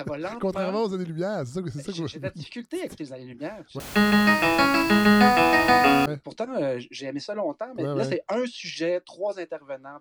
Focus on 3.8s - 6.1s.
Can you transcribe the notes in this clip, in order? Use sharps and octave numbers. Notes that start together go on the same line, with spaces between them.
G#3
G#3
D#4
E3
C#4
E4
G#3
G#3
B3
E3
D#4
B3
C#3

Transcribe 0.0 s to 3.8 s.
va lentement. Contrairement aux années-lumière, c'est ça que c'est ça que J'ai de la difficulté avec les années-lumière.